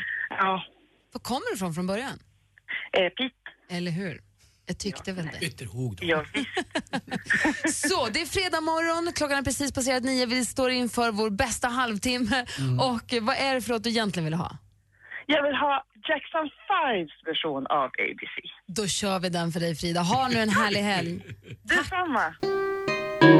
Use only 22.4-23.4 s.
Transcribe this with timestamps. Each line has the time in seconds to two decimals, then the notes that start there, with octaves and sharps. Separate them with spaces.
22.43 G4
22.88 D#5 C6
23.21 D#3 F#3 E4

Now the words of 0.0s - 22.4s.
Ja. Var kommer du ifrån från början? Eh, Pip. Eller hur? Jag tyckte väl det. Ytterhog då. Ja. Så, det är fredag morgon, klockan är precis passerat nio. Vi står inför vår bästa halvtimme. Och eh, vad är det för låt du egentligen vill ha? Jag vill ha Jackson 5s version av ABC. Då kör vi den för dig Frida. Ha nu en härlig helg. Detsamma.